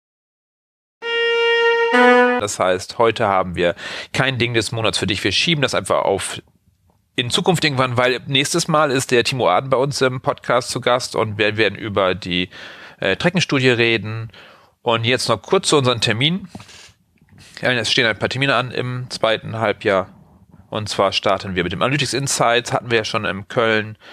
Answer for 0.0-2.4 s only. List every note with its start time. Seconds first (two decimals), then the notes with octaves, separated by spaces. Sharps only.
1.03 A#4
1.94 B3